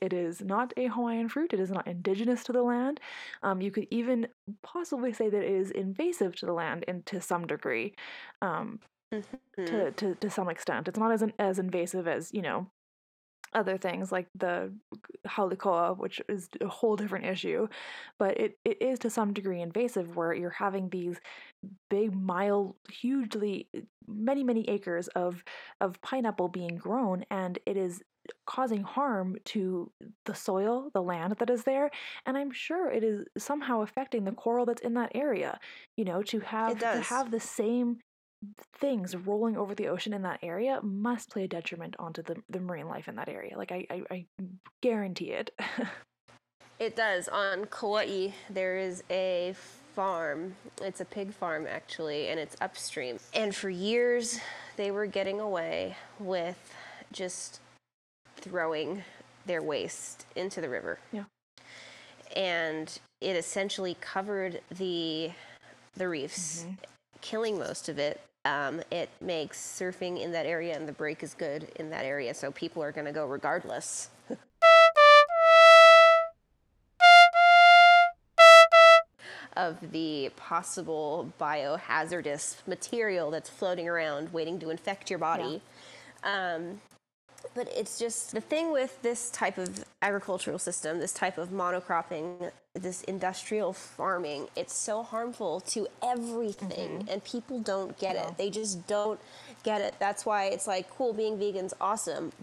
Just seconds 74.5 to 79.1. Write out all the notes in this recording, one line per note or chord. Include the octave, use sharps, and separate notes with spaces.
E5
D5
E5
F5
F5
E5
E5